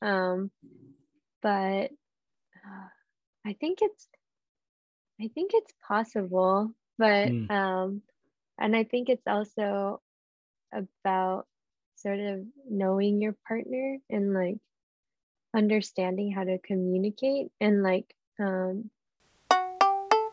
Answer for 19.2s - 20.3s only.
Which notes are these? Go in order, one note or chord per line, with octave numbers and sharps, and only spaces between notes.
F#4
G4
A4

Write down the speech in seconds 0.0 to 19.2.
Um, but uh, I think it's, I think it's possible, but, mm. um, and I think it's also about sort of knowing your partner and like understanding how to communicate and like, um,